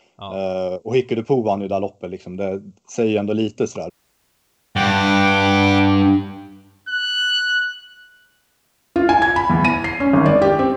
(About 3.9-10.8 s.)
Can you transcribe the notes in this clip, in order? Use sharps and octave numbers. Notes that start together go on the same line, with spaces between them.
G2 F#5 G5 D6
F#6
F4
G#5
G#6
B5
E2
D#7
C7
C#4
G#1
D5
G4
C4